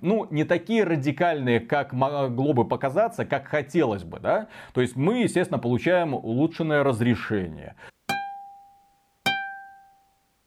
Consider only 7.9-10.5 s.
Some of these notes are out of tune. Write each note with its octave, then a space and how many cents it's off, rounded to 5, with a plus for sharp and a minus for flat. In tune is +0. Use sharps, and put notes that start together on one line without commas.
G5 +30
G5 +5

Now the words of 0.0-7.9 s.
Ну, не такие радикальные, как могло бы показаться, как хотелось бы, да? То есть мы, естественно, получаем улучшенное разрешение.